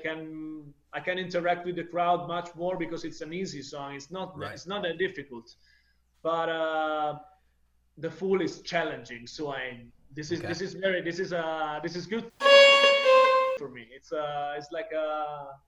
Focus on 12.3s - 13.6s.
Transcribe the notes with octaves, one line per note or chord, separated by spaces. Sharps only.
C#5
C5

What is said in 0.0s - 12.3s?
can I can interact with the crowd much more because it's an easy song. It's not Right. it's not that difficult, but uh, the Fool is challenging. So I this is Okay. this is very this is uh this is good